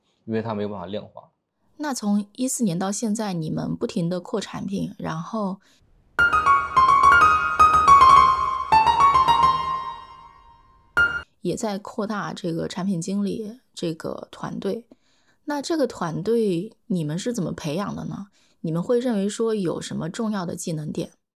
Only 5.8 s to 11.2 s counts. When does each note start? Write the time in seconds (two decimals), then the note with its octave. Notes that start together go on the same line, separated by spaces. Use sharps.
6.19 F6
6.33 D#6
6.46 C#6
6.77 C6
6.88 C#6
7.03 C#6
7.12 F6
7.21 D#6
7.60 D#6
7.74 D#6
7.88 C#6
8.01 C6
8.09 C#6
8.16 C6
8.72 A5
8.87 A#5
9.00 C#6
9.14 C6
9.28 A#5
9.43 C6
10.97 F6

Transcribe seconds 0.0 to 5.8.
因为它没有办法量化。那从一四年到现在，你们不停的扩产品，然后